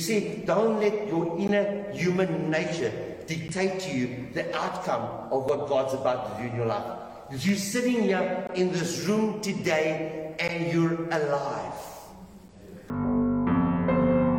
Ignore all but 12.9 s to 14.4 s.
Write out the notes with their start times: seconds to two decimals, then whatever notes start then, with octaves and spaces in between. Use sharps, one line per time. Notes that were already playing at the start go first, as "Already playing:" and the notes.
Already playing: G1
13.04 G1
13.47 F2
13.88 G1 C5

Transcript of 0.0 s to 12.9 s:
see, don't let your inner human nature dictate to you the outcome of what God's about to do in your life. You're sitting here in this room today and you're alive.